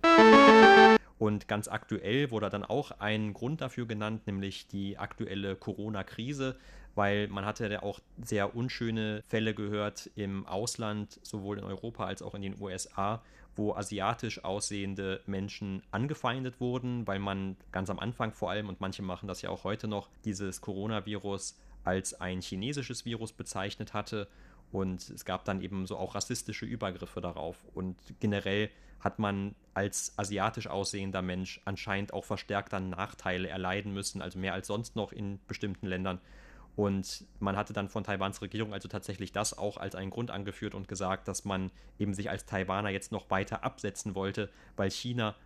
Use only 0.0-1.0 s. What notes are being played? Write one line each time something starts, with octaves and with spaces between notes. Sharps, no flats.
E4
A3
C#4
A3
G4
A3